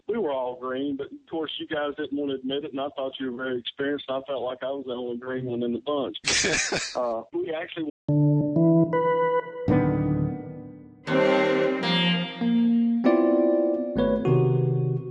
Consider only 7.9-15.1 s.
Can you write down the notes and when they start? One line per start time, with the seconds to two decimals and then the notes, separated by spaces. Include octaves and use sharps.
8.09 D3
8.56 E3
8.93 B4
9.68 D1 D3 D#3 B3
11.07 D#2 G3 C4
11.83 F3 A#3
12.41 A#3
13.04 B3 C4 E4 F4 D5
13.96 G#1 A3 B3 B4 C#5
14.25 C3 D#3 F#4